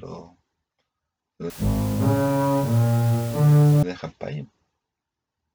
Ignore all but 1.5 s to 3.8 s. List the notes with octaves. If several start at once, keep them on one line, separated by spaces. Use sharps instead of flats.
G#1
C#3
A#2
D3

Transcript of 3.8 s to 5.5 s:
dejan.